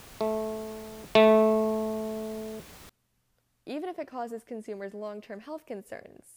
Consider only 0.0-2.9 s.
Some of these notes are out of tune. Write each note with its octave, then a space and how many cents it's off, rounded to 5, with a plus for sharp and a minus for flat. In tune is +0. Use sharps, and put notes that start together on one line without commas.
A3 -15
A3 -15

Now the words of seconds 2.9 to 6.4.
even if it causes consumers long term health concerns.